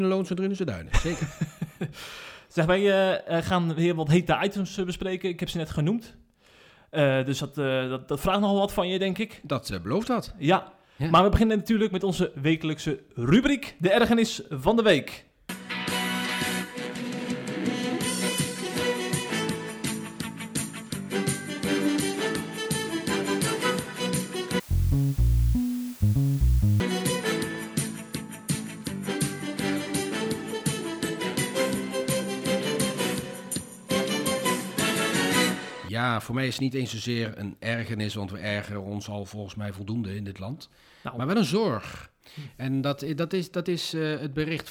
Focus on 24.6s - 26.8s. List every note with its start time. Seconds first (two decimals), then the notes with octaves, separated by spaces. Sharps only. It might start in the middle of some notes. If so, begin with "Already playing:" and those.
24.71 F1
24.92 C#3
25.18 A#1
25.55 B3
26.02 G#2
26.16 C#3
26.41 B1
26.62 G#2